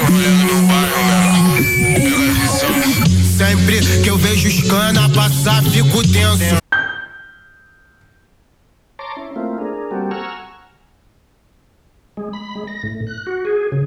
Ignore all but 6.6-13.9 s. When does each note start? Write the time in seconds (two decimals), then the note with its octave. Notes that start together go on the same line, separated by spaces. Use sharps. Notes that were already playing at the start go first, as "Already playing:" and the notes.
6.72 G6
8.99 C#5 A5 A#5 C6 D6
9.17 C#4 E4
9.36 A3 A#3 C4 E4 F4
9.58 D4 G#4 A#4
9.91 G3 A#3 C4 F#4 G4 A4
10.11 F#5 G#5 A#5 C#6 E6 F6
12.17 G#3
12.33 B5
12.55 G#3
12.67 A#6
12.83 A2
13.07 F#6
13.27 F#4
13.45 G#4
13.72 C#3